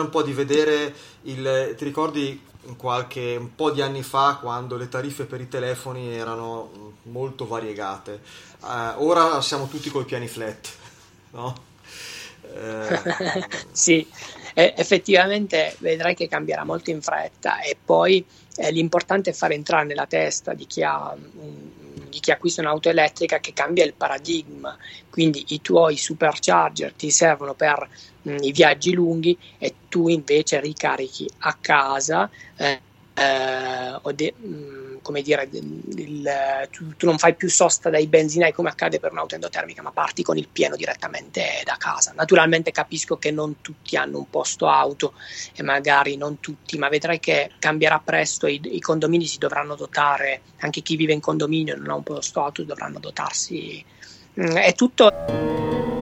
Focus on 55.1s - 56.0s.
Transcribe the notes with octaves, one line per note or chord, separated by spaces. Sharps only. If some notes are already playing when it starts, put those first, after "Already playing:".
Already playing: E2
D#3 C4
B3
C3
B3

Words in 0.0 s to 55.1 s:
un po' di vedere il... Ti ricordi qualche un po' di anni fa quando le tariffe per i telefoni erano molto variegate? Eh, ora siamo tutti col piani flat, no? Eh... sì, effettivamente vedrai che cambierà molto in fretta e poi eh, l'importante è far entrare nella testa di chi, ha, um, di chi acquista un'auto elettrica che cambia il paradigma, quindi i tuoi supercharger ti servono per mh, i viaggi lunghi e tu invece ricarichi a casa eh, eh, o de- mh, come dire, il, tu, tu, non fai più sosta dai benzinai come accade per un'auto endotermica, ma parti con il pieno direttamente da casa. Naturalmente capisco che non tutti hanno un posto auto e magari non tutti, ma vedrai che cambierà presto, i, i condomini si dovranno dotare, anche chi vive in condominio e non ha un posto auto dovranno dotarsi è tutto